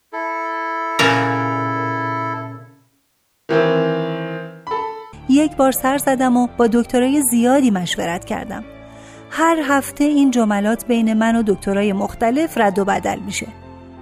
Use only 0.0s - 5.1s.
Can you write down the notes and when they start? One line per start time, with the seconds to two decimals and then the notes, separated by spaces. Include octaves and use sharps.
0.13 E4 A4
0.99 A#2 C#3 A#4
3.49 D#3 E3 C4
4.67 A4 B5